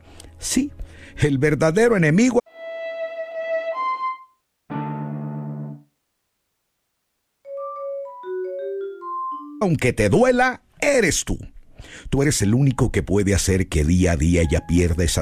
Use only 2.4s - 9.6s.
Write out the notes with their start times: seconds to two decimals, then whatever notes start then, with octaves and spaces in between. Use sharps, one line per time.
2.50 E5
3.34 E5
3.75 C6
4.70 D3 D#3 A3 D4
7.45 C#5
7.57 D6
7.76 C#5
8.05 B5
8.23 F#4
8.45 C#5
8.59 G4
8.81 F4
9.01 C6
9.32 D4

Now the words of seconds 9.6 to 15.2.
aunque te duela, eres tú. Tú eres el único que puede hacer que día a día ella pierda esa